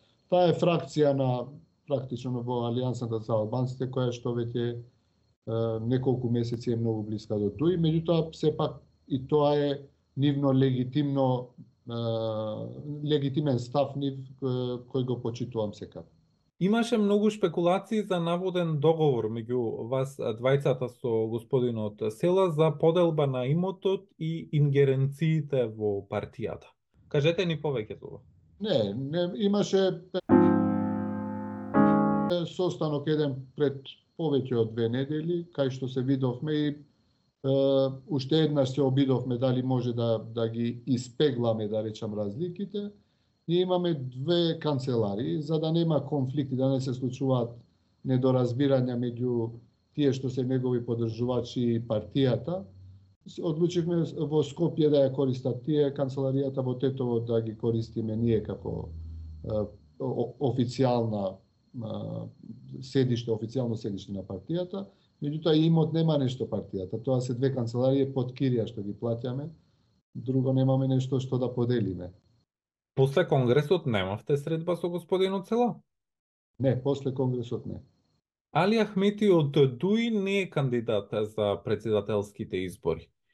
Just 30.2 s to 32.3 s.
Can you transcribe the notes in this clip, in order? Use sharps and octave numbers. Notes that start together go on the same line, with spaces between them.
G#2 F3 C4
D#3 G#3 C#4